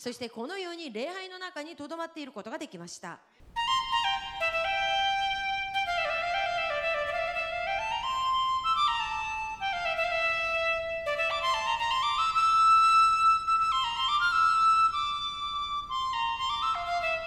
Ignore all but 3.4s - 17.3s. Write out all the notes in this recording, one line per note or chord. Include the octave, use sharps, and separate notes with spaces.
A#5
C6
A#5
G5
E5
E5
G5
G5
F5
E5
D5
E5
F5
G5
F5
E5
D5
E5
D5
D5
F5
E5
F5
E5
F5
G5
A5
A#5
C6
E6
D6
A#5
A5
G5
F5
E5
E5
F5
E5
D5
E5
D6
C6
A5
A#5
A#5
C6
D6
E6
E6
E6
E6
C6
A#5
C6
D6
F6
E6
D6
C6
A#5
C6
D6
E6
F5
F5
E5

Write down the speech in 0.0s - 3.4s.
そしてこのように礼拝の中にとどまっていることができました